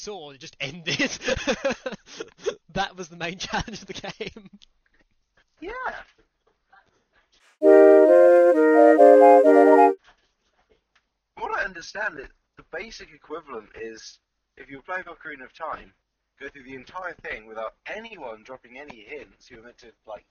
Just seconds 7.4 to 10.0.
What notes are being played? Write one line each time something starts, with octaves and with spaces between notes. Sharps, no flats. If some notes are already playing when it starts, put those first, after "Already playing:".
D#4 G4 A#4 D#5
F4 C5
D#4 A#4
D5 F5
D4 G#4 C5 D5 F5
F5 G#5
D4 G4 A#4 D#5
D5 F5
D#5 G5
A#5
F5 G#5